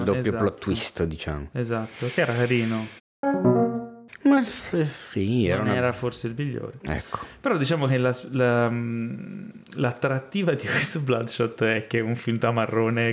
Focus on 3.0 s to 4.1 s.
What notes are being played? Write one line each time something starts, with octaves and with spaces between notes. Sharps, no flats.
C#4
F#3
B2
A#3